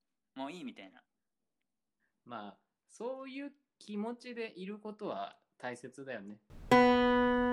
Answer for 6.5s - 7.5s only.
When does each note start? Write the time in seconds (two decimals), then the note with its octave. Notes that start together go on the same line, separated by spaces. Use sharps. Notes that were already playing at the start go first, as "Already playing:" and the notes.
6.71 B3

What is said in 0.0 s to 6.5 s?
もういいみたいな。まあそういう気持ちでいることは大切だよね。